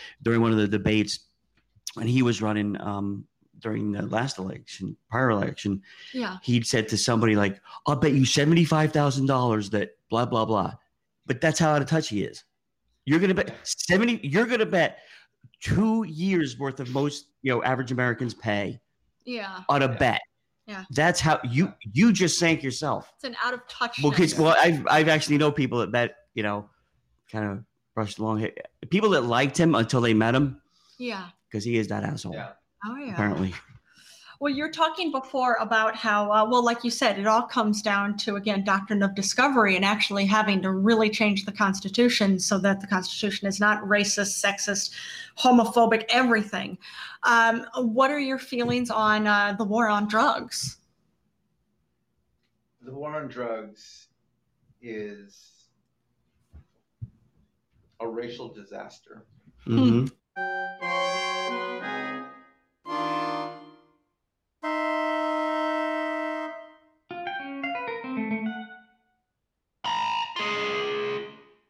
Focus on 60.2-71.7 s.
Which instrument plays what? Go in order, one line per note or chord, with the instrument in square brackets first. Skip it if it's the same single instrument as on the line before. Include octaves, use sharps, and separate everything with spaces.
[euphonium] F#3 [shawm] G5
[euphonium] F3 [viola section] C#5 [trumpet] G5 [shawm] C6
[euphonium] F#3 [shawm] C6
[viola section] B3 [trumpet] B4
[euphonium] C#2 [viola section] C4 G#5 [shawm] D#4 [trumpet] G#4
[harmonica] D#3 D4 F4 [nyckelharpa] C6
[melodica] D#4 E5 C6
[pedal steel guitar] F4
G5
C#4
F5
B4
A#4
C4
A3
A3
F#5
[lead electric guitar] A#5 B5
F4 G#4